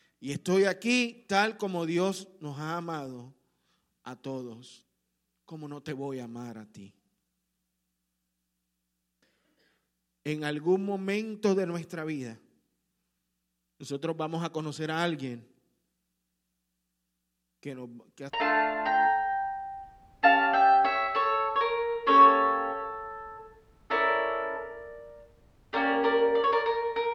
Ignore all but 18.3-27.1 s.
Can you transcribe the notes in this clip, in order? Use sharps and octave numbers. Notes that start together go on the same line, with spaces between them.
A#5
A3 D4 F4 F5 A5
G5 A#5
C#4 G4 F5 A5
E5 G5
C#5 E5
A4 C#5
C#5
A#4
A#3 C#4 G4 A4 C#5
C#4 E4 A4 A#4 D5
A#3 C#4 G4 A#4 D5
A#4 D5
D5
C#5
A#4 D5
A#4
A#4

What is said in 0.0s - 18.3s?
y estoy aquí tal como Dios nos ha amado a todos, como no te voy a amar a ti? En algún momento de nuestra vida, nosotros vamos a conocer a alguien que, que ha